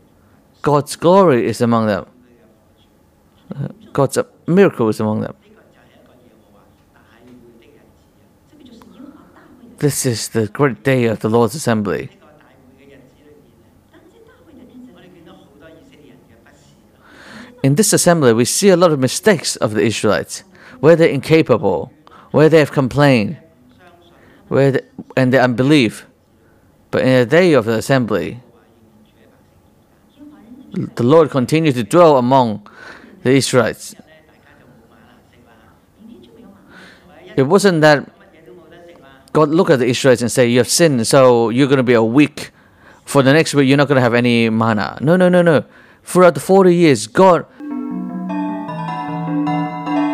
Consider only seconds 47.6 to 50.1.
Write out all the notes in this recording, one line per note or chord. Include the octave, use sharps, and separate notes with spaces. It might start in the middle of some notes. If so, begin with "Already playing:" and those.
Already playing: D4
B3
F#3
F#3
D4 E5 A5
A3
E3 B5
A5
D4 F#5 B5
E3
D4
E3 F#5 B5
E3
D4 F#5 B5
E5 A5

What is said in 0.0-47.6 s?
God's glory is among them. Uh, God's miracle is among them. This is the great day of the Lord's assembly. In this assembly, we see a lot of mistakes of the Israelites, where they're incapable, where they have complained, where they, and their unbelief. But in the day of the assembly, the Lord continues to dwell among the Israelites. It wasn't that God looked at the Israelites and said, You have sinned, so you're going to be a week. For the next week, you're not going to have any manna. No, no, no, no. Throughout the 40 years, God